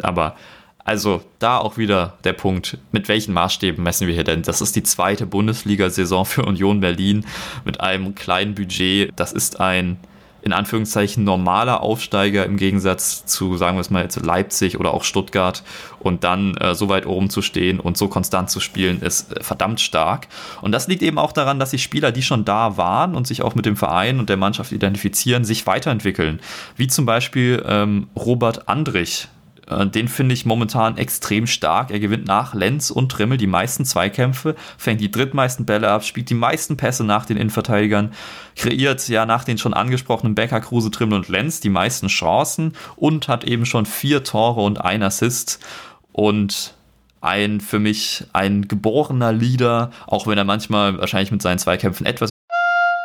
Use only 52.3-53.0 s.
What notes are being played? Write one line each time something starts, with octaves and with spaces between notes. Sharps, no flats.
F5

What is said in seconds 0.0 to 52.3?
Aber also da auch wieder der Punkt, mit welchen Maßstäben messen wir hier denn? Das ist die zweite Bundesliga-Saison für Union Berlin mit einem kleinen Budget. Das ist ein in Anführungszeichen normaler Aufsteiger im Gegensatz zu, sagen wir es mal jetzt, Leipzig oder auch Stuttgart und dann äh, so weit oben zu stehen und so konstant zu spielen, ist äh, verdammt stark. Und das liegt eben auch daran, dass die Spieler, die schon da waren und sich auch mit dem Verein und der Mannschaft identifizieren, sich weiterentwickeln. Wie zum Beispiel ähm, Robert Andrich, äh, den finde ich momentan extrem stark. Er gewinnt nach Lenz und Trimmel die meisten Zweikämpfe, fängt die drittmeisten Bälle ab, spielt die meisten Pässe nach den Innenverteidigern, kreiert ja nach den schon angesprochenen Becker, Kruse, Trimmel und Lenz die meisten Chancen und hat eben schon vier Tore und ein Assist. Und ein für mich ein geborener Leader, auch wenn er manchmal wahrscheinlich mit seinen Zweikämpfen etwas